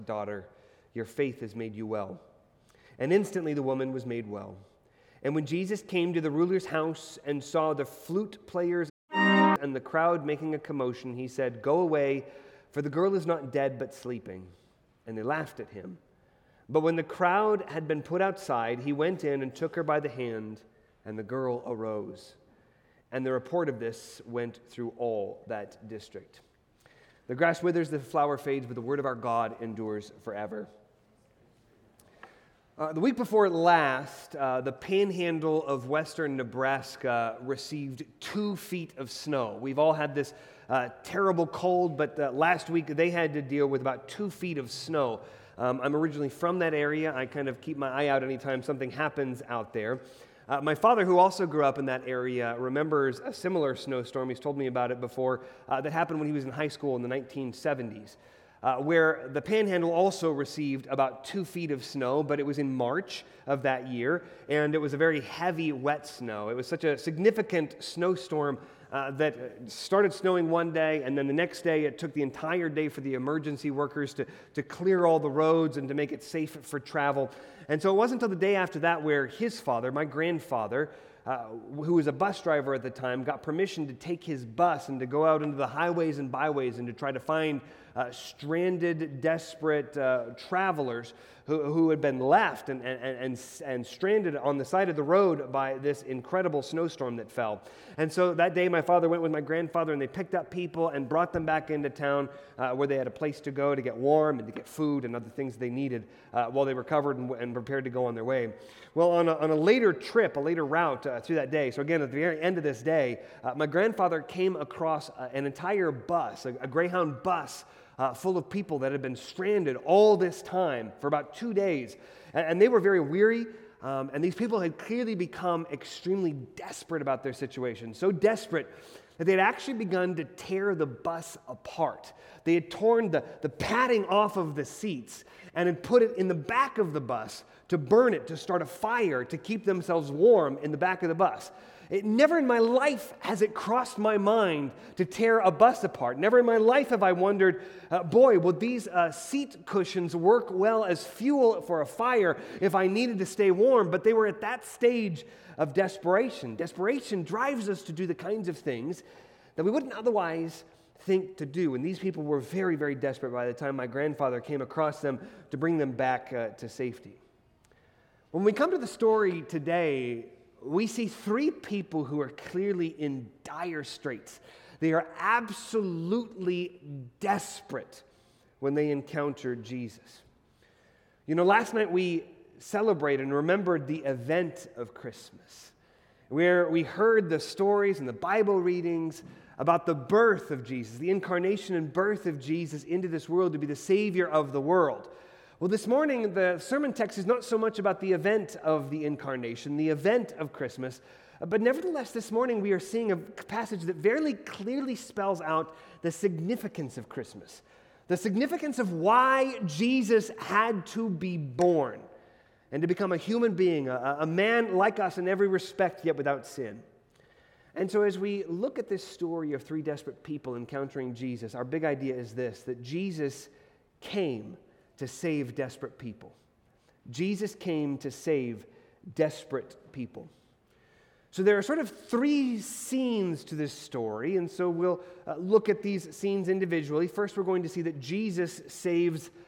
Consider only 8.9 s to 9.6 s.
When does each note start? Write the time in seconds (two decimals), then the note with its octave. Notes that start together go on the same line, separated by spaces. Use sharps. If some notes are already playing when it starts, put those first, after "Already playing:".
9.14 G3 C4 D#4 A#5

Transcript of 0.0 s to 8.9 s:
daughter, your faith has made you well. And instantly the woman was made well. And when Jesus came to the ruler's house and saw the flute players